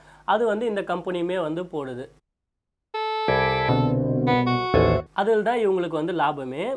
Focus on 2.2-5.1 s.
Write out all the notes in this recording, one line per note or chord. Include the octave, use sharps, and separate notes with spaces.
A4
C2 G#5 B5 D6
B2 D3 C4
B3
F#4
A1 D#2 A4 C5 E5 G#5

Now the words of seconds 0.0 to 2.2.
அது வந்து இந்த கம்பெனியுமே வந்து போடுது.